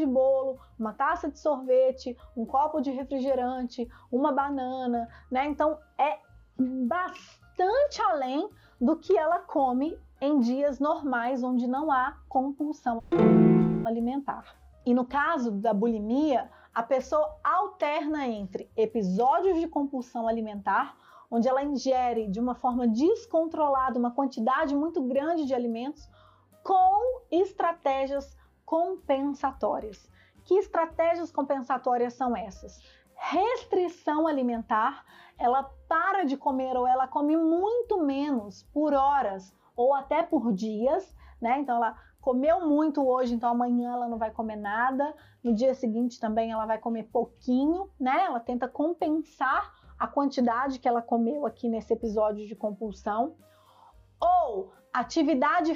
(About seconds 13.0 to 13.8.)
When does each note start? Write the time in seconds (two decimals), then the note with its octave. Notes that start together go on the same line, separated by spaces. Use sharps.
13.12 F4
13.15 E3
13.19 A3
13.22 F#3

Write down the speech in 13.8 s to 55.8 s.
alimentar. E no caso da bulimia, a pessoa alterna entre episódios de compulsão alimentar onde ela ingere de uma forma descontrolada uma quantidade muito grande de alimentos com estratégias compensatórias. Que estratégias compensatórias são essas? Restrição alimentar, ela para de comer ou ela come muito menos por horas ou até por dias, né? Então ela comeu muito hoje, então amanhã ela não vai comer nada, no dia seguinte também ela vai comer pouquinho, né? Ela tenta compensar a quantidade que ela comeu aqui nesse episódio de compulsão. Ou atividade